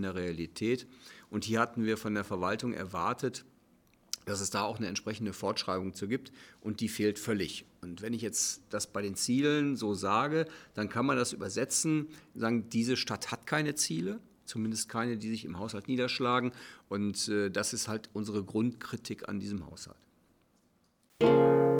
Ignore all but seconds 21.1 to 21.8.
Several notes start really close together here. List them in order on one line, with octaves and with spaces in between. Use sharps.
A#3 F3 C#3